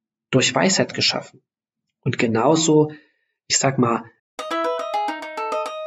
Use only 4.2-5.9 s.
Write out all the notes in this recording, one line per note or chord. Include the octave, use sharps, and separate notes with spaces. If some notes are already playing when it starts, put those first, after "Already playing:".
D#5
E4 E5
B4
D#5
G#4
D#4
D#4
A4
D#5
D#5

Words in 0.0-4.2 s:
durch Weisheit geschaffen. Und genauso, ich sag mal,